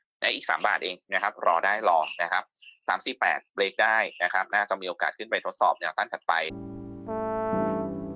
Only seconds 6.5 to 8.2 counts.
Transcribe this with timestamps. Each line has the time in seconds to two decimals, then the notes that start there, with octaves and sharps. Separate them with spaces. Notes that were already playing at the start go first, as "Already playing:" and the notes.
Already playing: A2 G3 C#4
7.09 A3
7.53 G2 E3 G3 C#4 E4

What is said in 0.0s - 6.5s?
นะอีก 3 บาทเองนะครับ รอได้รอนะครับ 348 เบรกได้นะครับ น่าจะมีโอกาสขึ้นไปทดสอบแนวต้านถัดไป